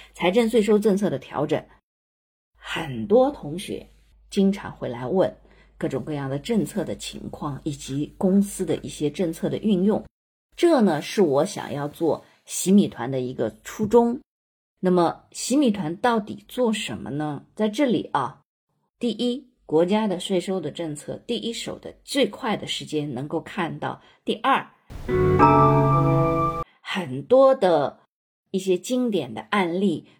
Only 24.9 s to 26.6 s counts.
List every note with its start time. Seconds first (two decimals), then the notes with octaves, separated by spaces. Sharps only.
25.09 F#2 D3 B3 F#4
25.39 C#3 A3 D4 A#4 A#5 D6
25.92 E3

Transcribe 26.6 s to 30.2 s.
很多的一些经典的案例，